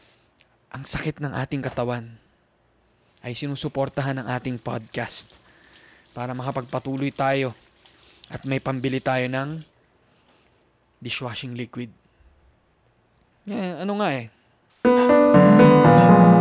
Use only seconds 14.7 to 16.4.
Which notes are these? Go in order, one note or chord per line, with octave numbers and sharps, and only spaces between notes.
B3
D4
D3 F#3
G#3
D#3 B3
A#2 D#3
F3
F#3 G#3
F3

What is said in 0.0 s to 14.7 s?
ang sakit ng ating katawan ay sinusuportahan ng ating podcast para makapagpatuloy tayo at may pambili tayo ng dishwashing liquid. Yeah, ano nga eh.